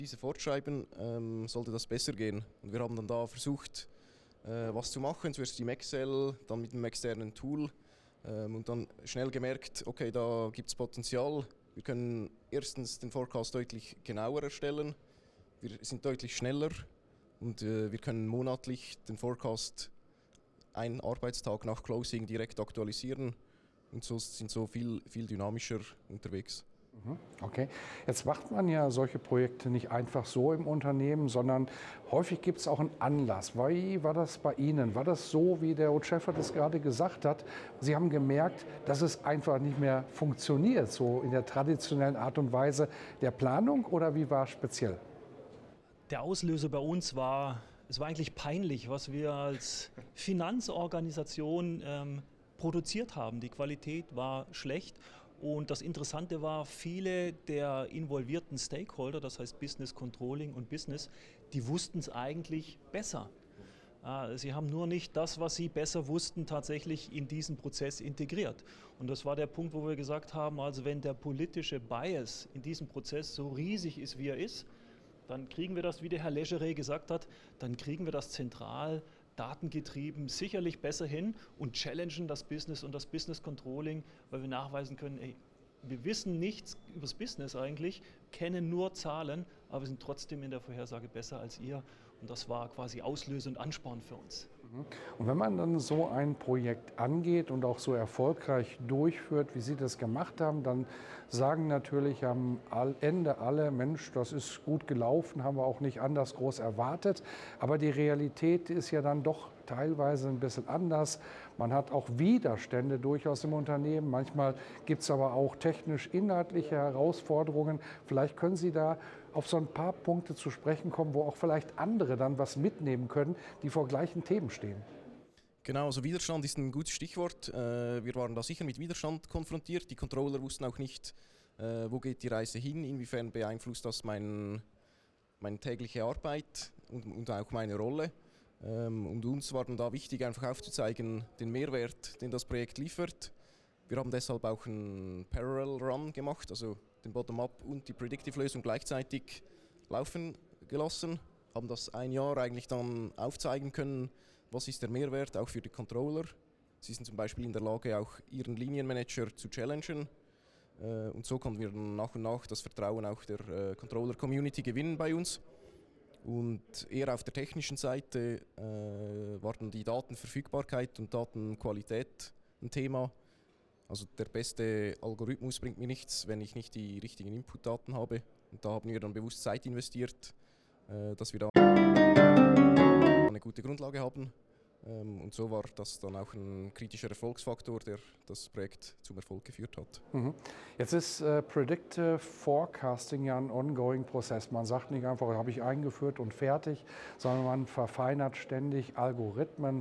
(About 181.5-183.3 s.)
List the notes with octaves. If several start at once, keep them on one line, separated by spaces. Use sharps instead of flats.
D2 D3 G3 F4
E4
D#4
D2 D3 G3 D4
C4
C#4
D#2 D3 F#3 C#4
E4
D#4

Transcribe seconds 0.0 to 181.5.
diese fortschreiben, ähm, sollte das besser gehen. Und wir haben dann da versucht, äh, was zu machen. Zuerst im Excel, dann mit einem externen Tool ähm, und dann schnell gemerkt, okay, da gibt es Potenzial. Wir können erstens den Forecast deutlich genauer erstellen. Wir sind deutlich schneller und äh, wir können monatlich den Forecast einen Arbeitstag nach Closing direkt aktualisieren und so sind so viel, viel dynamischer unterwegs. Mhm. Okay, jetzt macht man ja solche Projekte nicht einfach so im Unternehmen, sondern häufig gibt es auch einen Anlass. Wie war das bei Ihnen? War das so, wie der Schäfer das gerade gesagt hat? Sie haben gemerkt, dass es einfach nicht mehr funktioniert, so in der traditionellen Art und Weise der Planung oder wie war es speziell? Der Auslöser bei uns war, es war eigentlich peinlich, was wir als Finanzorganisation ähm, produziert haben. Die Qualität war schlecht und das Interessante war, viele der involvierten Stakeholder, das heißt Business Controlling und Business, die wussten es eigentlich besser. Ah, sie haben nur nicht das, was sie besser wussten, tatsächlich in diesen Prozess integriert. Und das war der Punkt, wo wir gesagt haben, also wenn der politische Bias in diesem Prozess so riesig ist, wie er ist, dann kriegen wir das, wie der Herr Legeret gesagt hat, dann kriegen wir das zentral datengetrieben sicherlich besser hin und challengen das Business und das Business Controlling, weil wir nachweisen können, ey, wir wissen nichts über das Business eigentlich, kennen nur Zahlen, aber wir sind trotzdem in der Vorhersage besser als ihr. Und das war quasi Auslöser und Ansporn für uns. Mhm. Und wenn man dann so ein Projekt angeht und auch so erfolgreich durchführt, wie Sie das gemacht haben, dann sagen natürlich am Ende alle, Mensch, das ist gut gelaufen, haben wir auch nicht anders groß erwartet. Aber die Realität ist ja dann doch teilweise ein bisschen anders. Man hat auch Widerstände durchaus im Unternehmen. Manchmal gibt es aber auch technisch-inhaltliche Herausforderungen. Vielleicht können Sie da auf so ein paar Punkte zu sprechen kommen, wo auch vielleicht andere dann was mitnehmen können, die vor gleichen Themen stehen. Genau, also Widerstand ist ein gutes Stichwort. Äh, wir waren da sicher mit Widerstand konfrontiert. Die Controller wussten auch nicht, äh, wo geht die Reise hin, inwiefern beeinflusst das mein, meine tägliche Arbeit und, und auch meine Rolle. Ähm, und uns war dann da wichtig, einfach aufzuzeigen, den Mehrwert, den das Projekt liefert. Wir haben deshalb auch einen Parallel Run gemacht, also den Bottom-up und die Predictive-Lösung gleichzeitig laufen gelassen. Haben das ein Jahr eigentlich dann aufzeigen können, was ist der Mehrwert auch für die Controller. Sie sind zum Beispiel in der Lage, auch ihren Linienmanager zu challengen. Äh, und so konnten wir nach und nach das Vertrauen auch der äh, Controller-Community gewinnen bei uns. Und eher auf der technischen Seite äh, war dann die Datenverfügbarkeit und Datenqualität ein Thema. Also der beste Algorithmus bringt mir nichts, wenn ich nicht die richtigen Inputdaten habe. Und da haben wir dann bewusst Zeit investiert, äh, dass wir da